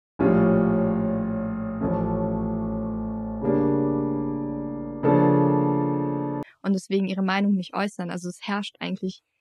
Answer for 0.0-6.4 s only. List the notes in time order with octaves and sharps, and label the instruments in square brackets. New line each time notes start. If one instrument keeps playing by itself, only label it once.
[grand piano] A#1 A2 G3 C#4 F4
A1 A2 F3 A3 C#4
C#3 G3 A#3 D4
C#3 F3 A#3 D4 A4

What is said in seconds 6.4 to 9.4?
und deswegen ihre Meinung nicht äußern. Also es herrscht eigentlich